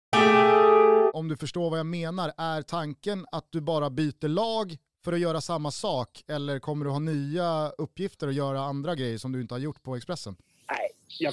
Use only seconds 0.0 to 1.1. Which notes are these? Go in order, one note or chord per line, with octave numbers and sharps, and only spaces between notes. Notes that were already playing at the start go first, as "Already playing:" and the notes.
A3 G4 G#4